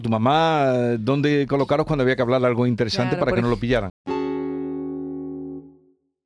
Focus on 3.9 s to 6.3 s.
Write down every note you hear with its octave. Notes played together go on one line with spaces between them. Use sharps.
D#2 C#4 F#4 G#4 A5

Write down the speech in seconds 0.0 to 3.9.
Tu mamá, dónde colocaros cuando había que hablar algo interesante para que no lo pillaran.